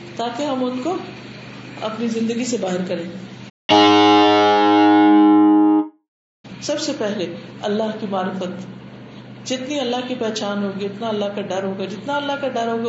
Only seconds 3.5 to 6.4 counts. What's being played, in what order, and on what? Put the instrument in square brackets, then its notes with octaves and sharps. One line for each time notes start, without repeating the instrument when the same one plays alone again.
[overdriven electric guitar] D#4 G#4